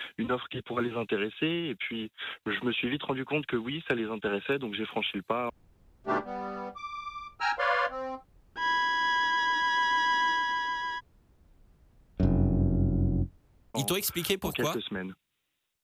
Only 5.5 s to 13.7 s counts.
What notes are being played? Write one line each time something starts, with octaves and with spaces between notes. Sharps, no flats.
B2 D#3 G3 A3 D4 G4
G3 B3
D6
G5 G#5 A#5 E6 F6
B4 C#5 D5 F5 C6
C4
B5 G#6
F1 F#2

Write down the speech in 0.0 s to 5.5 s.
une offre qui pourrait les intéresser et puis je me suis vite rendu compte que oui, ça les intéressait, donc j'ai franchi le pas.